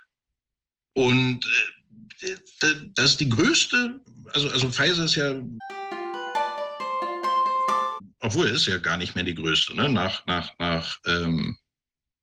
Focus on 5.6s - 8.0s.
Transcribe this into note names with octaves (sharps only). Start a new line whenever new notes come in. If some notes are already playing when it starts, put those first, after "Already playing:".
Already playing: G5
G4
F4
B4
D5 A5
D5
C5
F4
C5 C6
C5
A4 D6